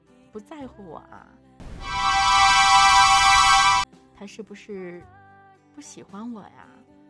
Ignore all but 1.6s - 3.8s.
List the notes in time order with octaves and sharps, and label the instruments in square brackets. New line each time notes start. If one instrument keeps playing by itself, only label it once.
[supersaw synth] G5 B5 C#6 D6 E6